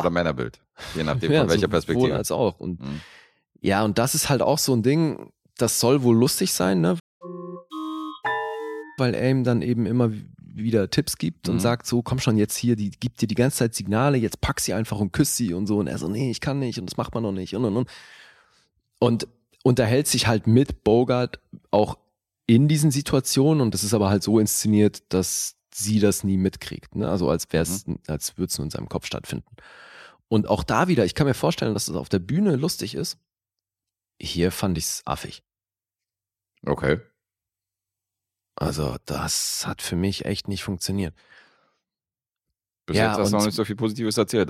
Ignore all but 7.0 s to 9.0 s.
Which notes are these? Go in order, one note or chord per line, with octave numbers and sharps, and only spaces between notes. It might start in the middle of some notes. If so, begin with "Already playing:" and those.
F3 F4 F#4
D#4 C6 C#6 D#6
A4 D#5 G#5 A#5 B5 A6
D#4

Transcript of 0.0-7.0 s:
Oder Männerbild. Je nachdem, ja, von welcher sowohl Perspektive. als auch. Und Mhm. ja, und das ist halt auch so ein Ding, das soll wohl lustig sein, ne,